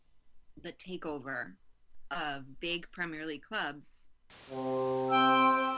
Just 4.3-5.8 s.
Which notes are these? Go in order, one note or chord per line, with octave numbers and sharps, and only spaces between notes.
C3
C4 G5 E6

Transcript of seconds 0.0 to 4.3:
The takeover of big Premier League clubs